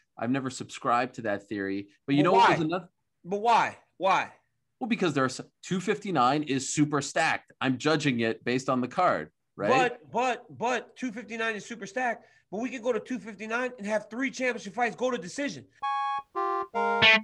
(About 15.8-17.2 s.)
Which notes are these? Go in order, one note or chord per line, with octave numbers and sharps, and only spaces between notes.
G#5 C#6
F4 G4
G#3 A#4 F5
A3